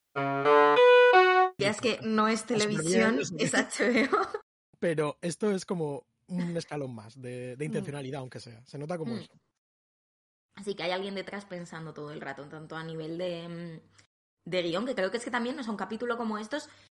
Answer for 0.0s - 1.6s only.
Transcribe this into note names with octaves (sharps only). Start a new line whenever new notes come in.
C#3
D3
B4
F#4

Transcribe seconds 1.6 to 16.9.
Dirías que no es televisión, es HBO. Pero esto es como un escalón más de, de mm. intencionalidad, aunque sea. Se nota como mm. eso. Así que hay alguien detrás pensando todo el rato, tanto a nivel de, mm, de guion, que creo que es que también no es un capítulo como estos